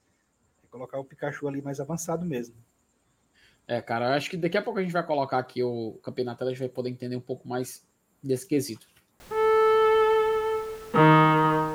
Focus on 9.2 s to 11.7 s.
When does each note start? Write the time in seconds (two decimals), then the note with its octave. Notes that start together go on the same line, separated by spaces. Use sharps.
9.34 A4
10.95 D#3